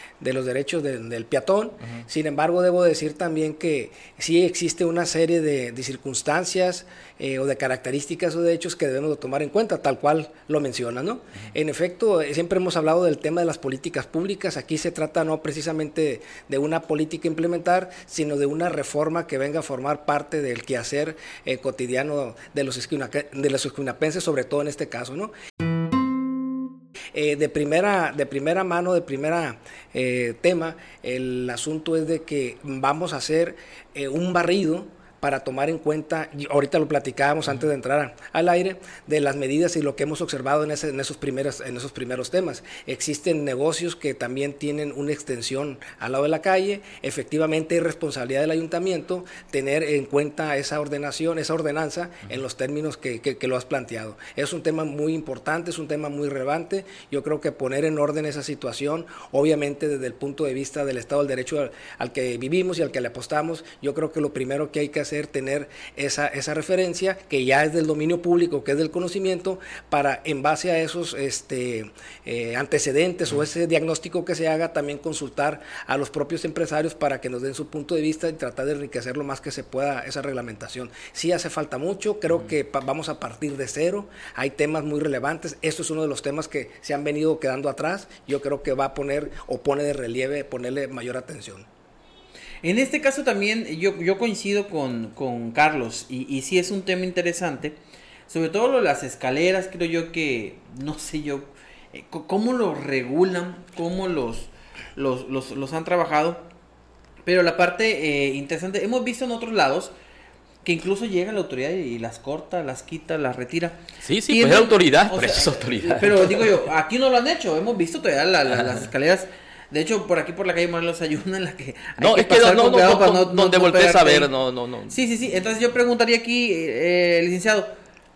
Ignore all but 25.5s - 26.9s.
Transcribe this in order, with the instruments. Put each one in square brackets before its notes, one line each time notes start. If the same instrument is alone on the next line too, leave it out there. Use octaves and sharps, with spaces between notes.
[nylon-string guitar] E3
C4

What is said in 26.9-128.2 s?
De, primera, de primera mano, de primera tema, el asunto es de que vamos a hacer un barrido para tomar en cuenta, y ahorita lo platicábamos antes de entrar al aire, de las medidas y lo que hemos observado en, ese- en esos, primeros, en esos primeros temas. Existen negocios que también tienen una extensión al lado de la calle, efectivamente es responsabilidad del ayuntamiento tener en cuenta esa ordenación, esa ordenanza en los términos que, que- que lo has planteado. Es un tema muy importante, es un tema muy relevante, yo creo que poner en orden esa situación, obviamente desde el punto de vista del Estado del Derecho al, al que vivimos y al que le apostamos, yo creo que lo primero que hay que hacer tener esa, esa referencia que ya es del dominio público, que es del conocimiento, para en base a esos este, eh, antecedentes o ese diagnóstico que se haga, también consultar a los propios empresarios para que nos den su punto de vista y tratar de enriquecer lo más que se pueda esa reglamentación. Sí hace falta mucho, creo que vamos a partir de cero, hay temas muy relevantes, esto es uno de los temas que se han venido quedando atrás, yo creo que va a poner o pone de relieve, ponerle mayor atención. En este caso también yo, yo coincido con, Carlos y, y sí es un tema interesante, sobre todo lo de las escaleras, creo yo que, no sé yo, eh, cómo los regulan, cómo los, los, los, han trabajado, pero la parte eh, interesante, hemos visto en otros lados, que incluso llega la autoridad y las corta, las quita, las retira. Sí, sí, pues es autoridad, pero es autoridad. Pero digo yo, aquí no lo han hecho, hemos visto todavía las escaleras. De hecho, por aquí por la calle Morelos hay una en la que. no, es que no, no, no, donde voltees a ver, no, no, no. Sí, sí, sí. Entonces yo preguntaría aquí, eh, licenciado,